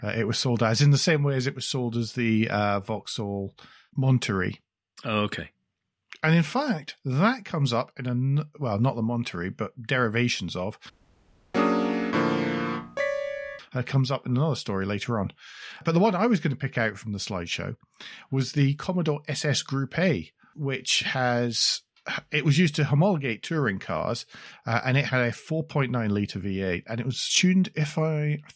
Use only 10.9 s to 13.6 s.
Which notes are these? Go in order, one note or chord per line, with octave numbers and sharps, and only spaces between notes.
F#3 A#3 C#4 D4 G#4 D#6
A2 D3 F3 A#3
C#5 D5 B6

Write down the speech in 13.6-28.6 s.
Uh, comes up in another story later on. But the one I was going to pick out from the slideshow was the Commodore SS Group A, which has it was used to homologate touring cars, uh, and it had a 4.9 liter V8, and it was tuned, if I